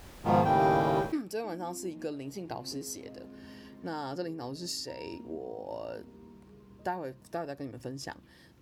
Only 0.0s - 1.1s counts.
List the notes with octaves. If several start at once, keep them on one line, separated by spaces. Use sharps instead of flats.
G#2 B2 D#3 F3
D#2 A2 C#3 G3 G5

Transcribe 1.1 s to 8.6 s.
这篇文章是一个灵性导师写的，那这灵性导师是谁？我待会待会再跟你们分享。